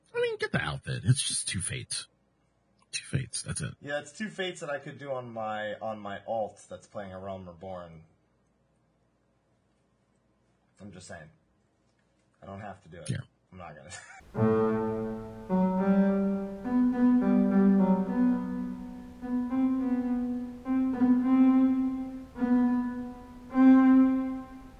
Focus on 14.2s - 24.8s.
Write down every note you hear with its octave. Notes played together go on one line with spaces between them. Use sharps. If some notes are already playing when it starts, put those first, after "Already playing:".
A2
F#3
G3
B3
B3
G3
G3
F#3
B3
B3
C4
B3
C4
B3
C4
B3
C4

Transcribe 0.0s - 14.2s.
I mean, get the outfit. It's just two fates. Two fates. That's it. Yeah, it's two fates that I could do on my on my alt that's playing a Realm Reborn. I'm just saying. I don't have to do it. Yeah. I'm not gonna.